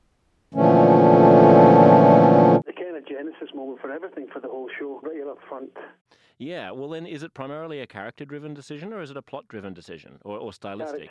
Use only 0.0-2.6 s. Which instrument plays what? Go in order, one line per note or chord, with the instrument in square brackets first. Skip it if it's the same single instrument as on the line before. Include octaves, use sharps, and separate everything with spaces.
[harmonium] A#2 D3 E3 F3 A3 C#4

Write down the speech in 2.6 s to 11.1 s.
the kind of genesis moment for everything for the whole show, right up front. Yeah, well, then is it primarily a character driven decision or is it a plot driven decision or, or stylistic,